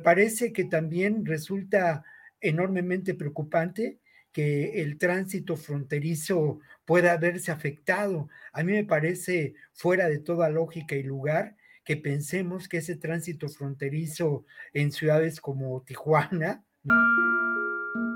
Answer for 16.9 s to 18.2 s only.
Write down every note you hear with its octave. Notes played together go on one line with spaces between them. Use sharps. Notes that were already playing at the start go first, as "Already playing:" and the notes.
Already playing: A#3 D6 F6
F4
G#4
A#3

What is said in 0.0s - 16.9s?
parece que también resulta enormemente preocupante que el tránsito fronterizo pueda verse afectado. A mí me parece fuera de toda lógica y lugar que pensemos que ese tránsito fronterizo en ciudades como Tijuana,